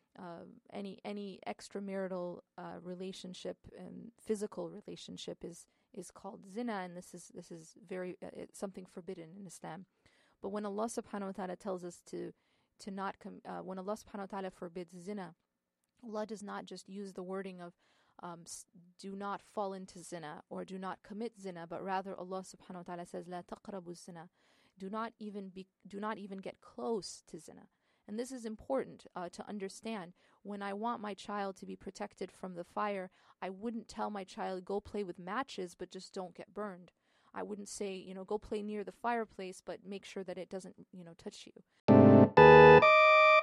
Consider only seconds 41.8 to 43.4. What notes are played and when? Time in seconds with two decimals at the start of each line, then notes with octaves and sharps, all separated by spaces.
41.88 G#2 C3 A3 D4
42.37 D#2 G#4 B4 A5
42.82 D#5 D6